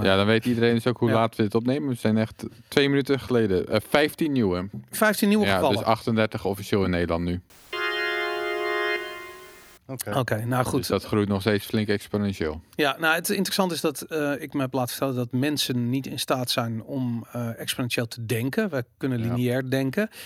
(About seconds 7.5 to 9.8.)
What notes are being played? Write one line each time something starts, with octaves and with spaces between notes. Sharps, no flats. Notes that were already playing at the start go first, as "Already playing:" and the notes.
F4 F#4 G#4 D#5 F5 C6